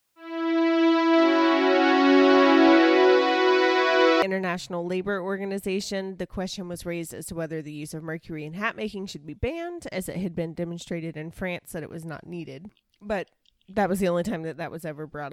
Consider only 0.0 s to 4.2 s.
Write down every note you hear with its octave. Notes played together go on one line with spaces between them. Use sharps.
E4
E4
C#4 F#4
E4
F#4 B4
F#4 B4
F#4 B4
E4